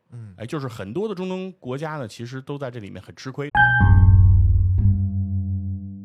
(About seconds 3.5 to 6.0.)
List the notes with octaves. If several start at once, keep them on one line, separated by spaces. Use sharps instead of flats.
B2 G#5 G6
D1 A1 F#2
G2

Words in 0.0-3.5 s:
嗯，哎，就是很多的中东国家呢，其实都在这里面很吃亏。